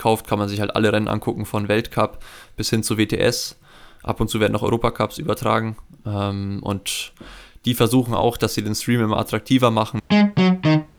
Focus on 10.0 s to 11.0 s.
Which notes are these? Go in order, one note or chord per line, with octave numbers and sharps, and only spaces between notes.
G#3
F#3
D#3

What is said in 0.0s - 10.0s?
kauft, kann man sich halt alle Rennen angucken, von Weltcup bis hin zu WTS. Ab und zu werden auch Europacups übertragen. Ähm, und die versuchen auch, dass sie den Stream immer attraktiver machen